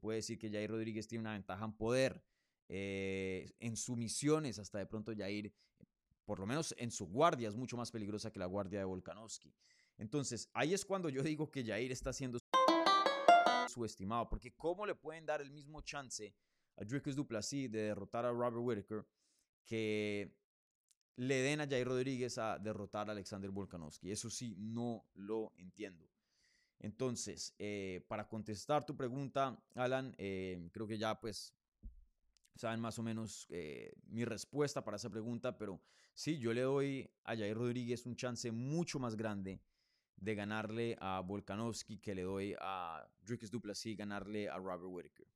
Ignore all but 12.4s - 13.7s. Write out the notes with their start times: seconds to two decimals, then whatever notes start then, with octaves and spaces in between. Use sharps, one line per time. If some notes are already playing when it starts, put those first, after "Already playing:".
12.54 C5
12.68 E4
12.86 G4
13.06 C#5
13.28 F5
13.46 B3